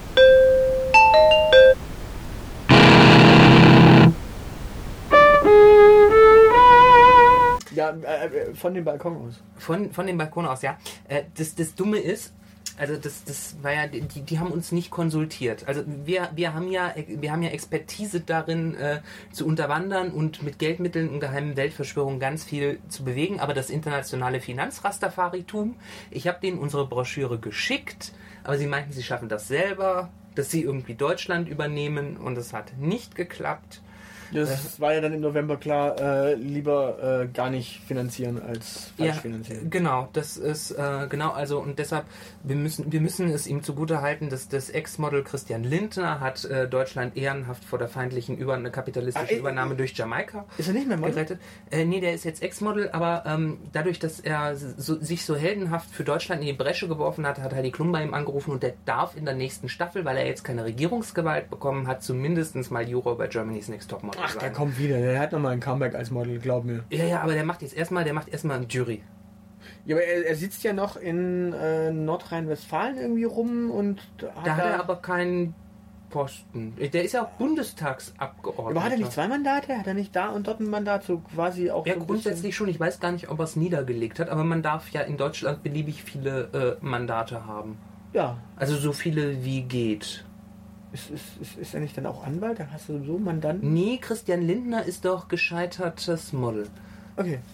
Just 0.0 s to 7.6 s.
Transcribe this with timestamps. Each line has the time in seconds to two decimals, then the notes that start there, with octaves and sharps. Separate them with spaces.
0.17 C5
0.94 A5
1.14 D#5
1.31 F7
1.53 C5
2.71 C3 E3 G#3 A#3
5.11 D5
5.46 G#4
6.12 A4
6.54 B4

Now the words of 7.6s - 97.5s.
Ja, äh, äh, von dem Balkon aus. Von, von dem Balkon aus, ja. Äh, das, das Dumme ist, also das, das war ja, die, die haben uns nicht konsultiert. Also wir, wir haben ja, wir haben ja Expertise darin, äh, zu unterwandern und mit Geldmitteln und geheimen Weltverschwörungen ganz viel zu bewegen. Aber das internationale Finanzrastafaritum, ich habe denen unsere Broschüre geschickt, aber sie meinten, sie schaffen das selber, dass sie irgendwie Deutschland übernehmen und es hat nicht geklappt. Das war ja dann im November klar, äh, lieber äh, gar nicht finanzieren als falsch Ja, finanzieren. genau, das ist äh, genau, also und deshalb wir müssen wir müssen es ihm zugute halten, dass das Ex-Model Christian Lindner hat äh, Deutschland ehrenhaft vor der feindlichen über eine kapitalistische Ah, äh, Übernahme durch Jamaika Ist er nicht mehr Model? gerettet. Äh, nee, der ist jetzt Ex-Model, aber ähm, dadurch, dass er so, sich so heldenhaft für Deutschland in die Bresche geworfen hat, hat Heidi Klum bei ihm angerufen und der darf in der nächsten Staffel, weil er jetzt keine Regierungsgewalt bekommen hat, zumindest mal Juror bei Germany's Next Topmodel Ach, der sein. kommt wieder. Der hat nochmal ein Comeback als Model, glaub mir. Ja, ja, aber der macht jetzt erstmal, der macht erstmal ein Jury. Ja, aber er, er sitzt ja noch in äh, Nordrhein-Westfalen irgendwie rum und hat Da hat er aber keinen Posten. Der ist ja auch Bundestagsabgeordneter. aber hat er nicht zwei Mandate? Hat er nicht da und dort ein Mandat? So quasi auch Ja, so grundsätzlich schon. Ich weiß gar nicht, ob er es niedergelegt hat, aber man darf ja in Deutschland beliebig viele äh, Mandate haben. Ja. Also so viele wie geht. Ist, ist, ist, ist er nicht dann auch Anwalt? Dann hast du so Mandanten? Nee, Christian Lindner ist doch gescheitertes Model. Okay.